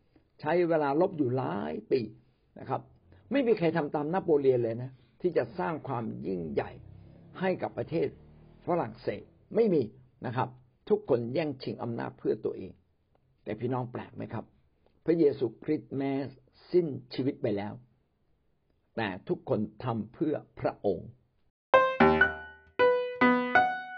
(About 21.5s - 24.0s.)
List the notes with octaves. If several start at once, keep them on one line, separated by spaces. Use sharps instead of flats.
C5
D#2
F#6
B4
B3
F#5